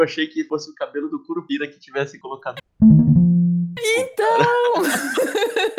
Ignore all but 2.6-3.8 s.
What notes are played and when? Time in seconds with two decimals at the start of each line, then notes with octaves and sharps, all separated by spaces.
2.82 A3
2.90 D#3
2.99 A#3
3.07 D3
3.16 F3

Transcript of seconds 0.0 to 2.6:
achei que fosse o cabelo do Curupira que tivesse colocado.